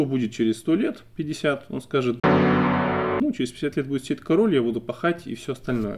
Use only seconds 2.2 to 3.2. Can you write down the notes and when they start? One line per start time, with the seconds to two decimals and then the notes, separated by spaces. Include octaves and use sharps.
2.24 G1 F#2 D3 F#3 B3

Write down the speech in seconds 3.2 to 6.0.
ну, через 50 лет будет сидеть король, я буду пахать и все остальное.